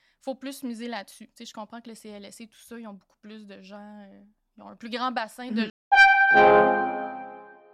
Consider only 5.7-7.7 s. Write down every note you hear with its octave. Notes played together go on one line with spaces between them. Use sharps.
G5
F2 C#3 F3 G#3 C4 G5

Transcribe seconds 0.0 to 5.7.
faut plus miser là-dessus. Tu sais, je comprends que le CLSC, tout ça, ils ont beaucoup plus de gens... euh, ils ont un plus grand bassin de Mhm.